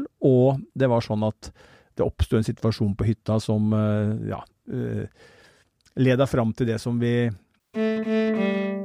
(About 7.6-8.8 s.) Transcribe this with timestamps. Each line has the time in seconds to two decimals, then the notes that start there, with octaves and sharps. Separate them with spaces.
7.75 A3
8.06 A3
8.38 G3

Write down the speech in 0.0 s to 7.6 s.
og det var sånn at det oppsto en situasjon på hytta som eh, ja, eh, leda fram til det som vi